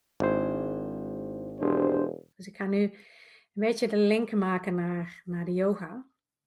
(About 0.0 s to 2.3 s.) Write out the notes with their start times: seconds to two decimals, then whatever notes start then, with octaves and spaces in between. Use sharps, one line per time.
0.20 G#1 D4 E4 C5
1.60 E1 D4 G4 C5